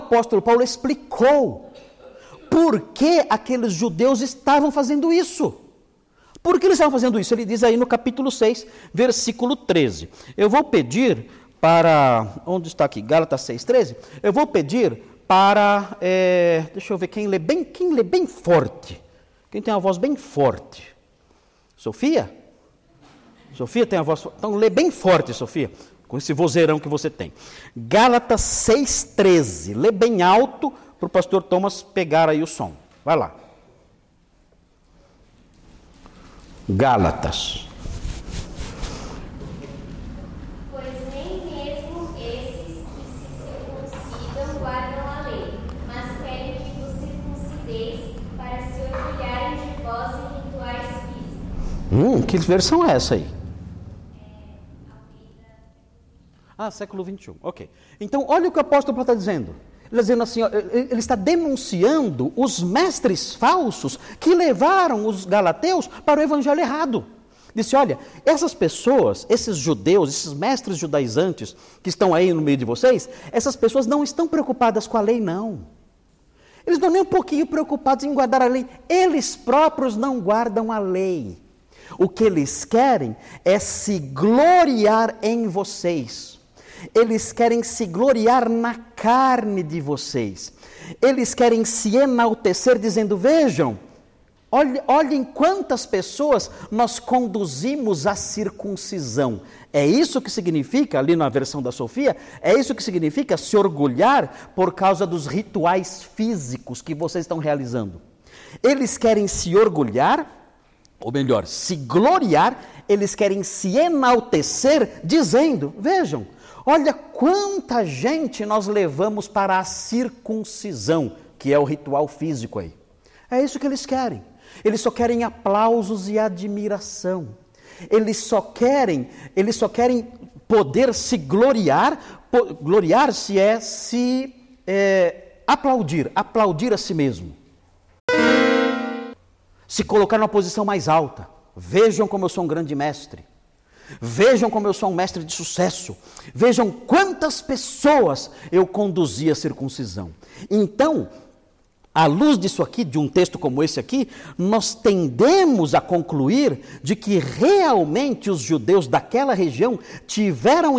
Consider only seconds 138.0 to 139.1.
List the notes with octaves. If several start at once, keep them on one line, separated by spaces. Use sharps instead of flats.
A#3 C4 D#4 A#4 B4